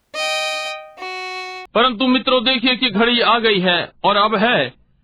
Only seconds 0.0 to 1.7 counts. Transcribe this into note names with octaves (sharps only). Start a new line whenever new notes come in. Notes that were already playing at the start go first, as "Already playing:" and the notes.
D#5 G5
F#4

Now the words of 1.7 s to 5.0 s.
परंतु मित्रों देखिए कि घड़ी आ गई है और अब है